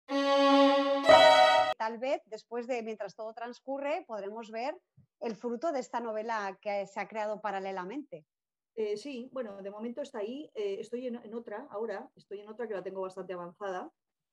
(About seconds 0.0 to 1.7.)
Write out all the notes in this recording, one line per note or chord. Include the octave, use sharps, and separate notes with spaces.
C#4
D#5 E5 F#5 A#5